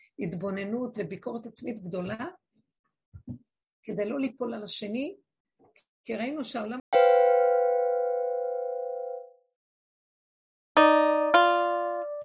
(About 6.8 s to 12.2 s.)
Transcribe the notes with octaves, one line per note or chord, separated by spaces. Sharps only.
B4 C5 F5 G5
D#4 D5
F4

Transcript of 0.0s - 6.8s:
התבוננות וביקורת עצמית גדולה, כדי לא ליפול על השני, כי ראינו שהעולם